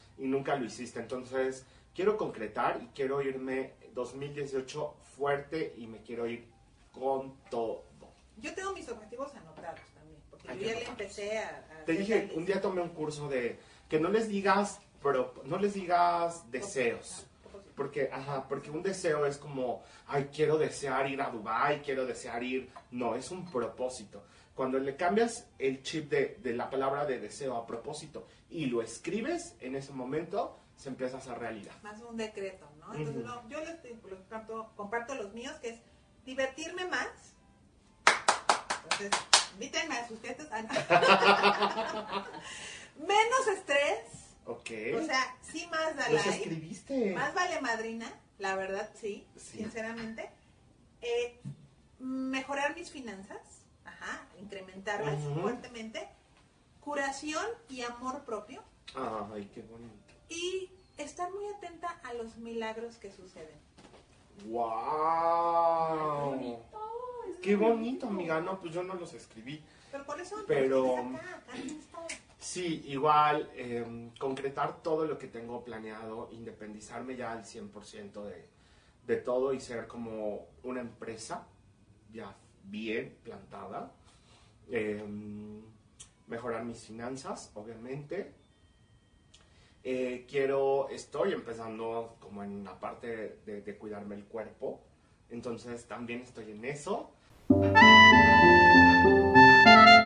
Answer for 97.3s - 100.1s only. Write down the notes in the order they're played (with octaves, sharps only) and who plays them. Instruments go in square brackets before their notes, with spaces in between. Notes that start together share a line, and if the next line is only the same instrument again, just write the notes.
[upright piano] G2
[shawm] A5
[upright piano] A3 [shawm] B5
[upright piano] E2 [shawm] A5
[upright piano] F3
F2
G3
[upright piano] C3 [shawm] A5
[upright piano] A3 [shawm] F5
[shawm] E5
F5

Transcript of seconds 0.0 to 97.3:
y nunca lo hiciste. Entonces, quiero concretar y quiero irme 2018 fuerte y me quiero ir con todo. Yo tengo mis objetivos anotados también, porque Hay yo que ya le empecé a... a Te dije, un día tomé un curso de que no les digas, pero no les digas deseos. Porque, ajá, porque un deseo es como, ay, quiero desear ir a Dubai, quiero desear ir. No, es un propósito. Cuando le cambias el chip de, de la palabra de deseo a propósito y lo escribes, en ese momento se empieza a hacer realidad. Más un decreto, ¿no? Entonces, no, yo les, comparto, comparto los míos, que es divertirme más. Entonces, invítenme a sus fiestas. Ah, no. Menos estrés. ¿Ok? O sea, sí más da los like. escribiste. Más vale madrina, la verdad, sí, Sí. sinceramente. Eh, mejorar mis finanzas, ajá, incrementarlas fuertemente. Curación y amor propio. Ay, qué bonito. Y estar muy atenta a los milagros que suceden. ¡Wow! Qué bonito, amiga. No, pues yo no los escribí. Pero por eso, Pero- acá, acá todo. Sí, igual, eh, concretar todo lo que tengo planeado, independizarme ya al 100% de, de todo y ser como una empresa ya bien plantada. Eh, mejorar mis finanzas, obviamente. Eh, quiero, estoy empezando como en la parte de, de cuidarme el cuerpo. Entonces también estoy en eso.